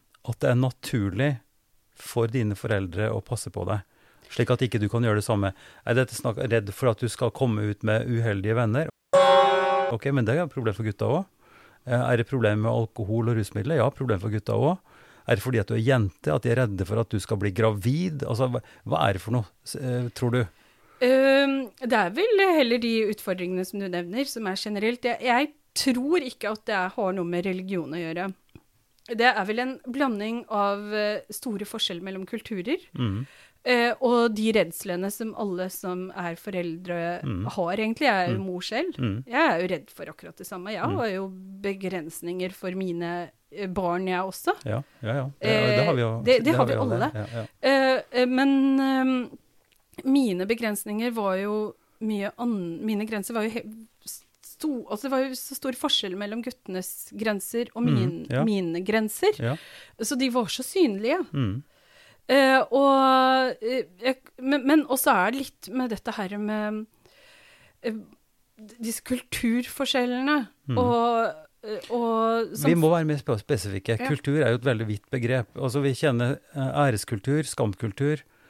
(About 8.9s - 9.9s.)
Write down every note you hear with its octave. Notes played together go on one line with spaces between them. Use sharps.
C3 F#3 G3 C#5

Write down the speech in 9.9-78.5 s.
Ok, men det er et problem for gutta òg. Eh, er det problem med alkohol og rusmidler? Ja, problem for gutta òg. Er det fordi at du er jente, at de er redde for at du skal bli gravid? Altså, hva, er det for noe, eh, tror du? Uh, det er vel heller de utfordringene som du nevner, som er generelt. Jeg, jeg tror ikke at det har noe med religion å gjøre. Det er vel en blanding av eh, store forskjeller mellom kulturer, Mm. Eh, og de redslene som alle som er foreldre Mm. har, egentlig. Jeg er jo mor selv. Mm. Jeg er jo redd for akkurat det samme. Jeg Mm. har jo begrensninger for mine eh, barn, jeg også. Ja, ja. ja. Det, det har vi jo. Det, det- det har vi alle. Ja, ja. Eh, eh, men um, mine begrensninger var jo mye an... Mine grenser var jo sto, Altså det var jo så stor forskjell mellom guttenes grenser og Mm, min, ja. mine grenser. Så de var så synlige. Mm. Eh, og jeg, Men, men også er det litt med dette her med eh, disse kulturforskjellene Mm. og, og som Vi må være mer spesifikke. Ja. Kultur er jo et veldig vidt begrep. Altså Vi kjenner æreskultur, skamkultur.